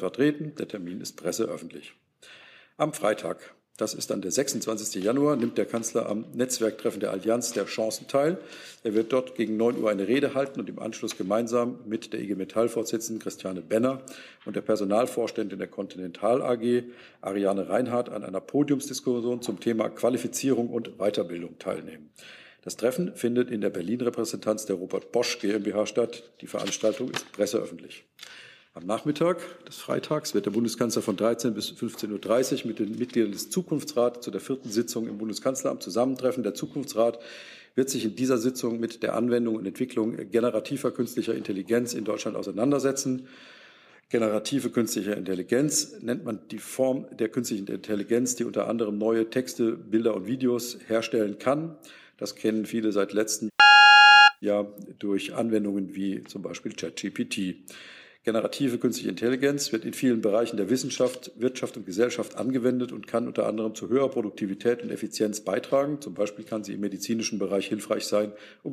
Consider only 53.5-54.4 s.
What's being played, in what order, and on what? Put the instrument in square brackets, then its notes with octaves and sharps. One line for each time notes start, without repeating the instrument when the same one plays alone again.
[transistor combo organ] G#5 F6